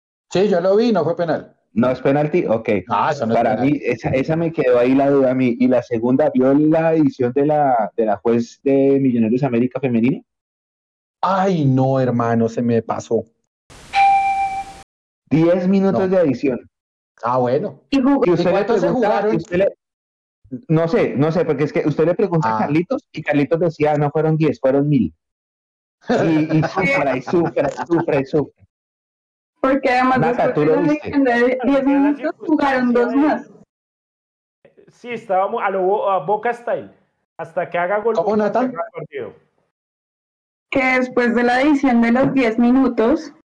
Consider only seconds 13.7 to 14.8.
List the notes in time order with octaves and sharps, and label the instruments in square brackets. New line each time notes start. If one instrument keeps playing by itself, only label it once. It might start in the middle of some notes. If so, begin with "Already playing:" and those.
[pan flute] G5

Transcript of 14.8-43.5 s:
10 minutos No. de edición. Ah, bueno. Y Y usted le pregunta, jugaron? y usted le- no sé, no sé, porque es que usted le pregunta Ah. a Carlitos y Carlitos decía, no fueron 10, fueron mil. Y, y sufra, y sufra, y sufra, y sufra. porque además Nata, después de lo la viste. edición de 10 minutos jugaron dos más. Sí, estábamos a lo a Boca Style. Hasta que haga gol. ¿Cómo, partido. que después de la edición de los 10 minutos